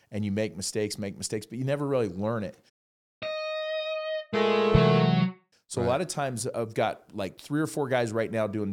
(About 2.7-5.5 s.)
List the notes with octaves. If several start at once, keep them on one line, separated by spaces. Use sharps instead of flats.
D#5
A#2 G#3 A3
C3 E3 F#3 G#3 F#4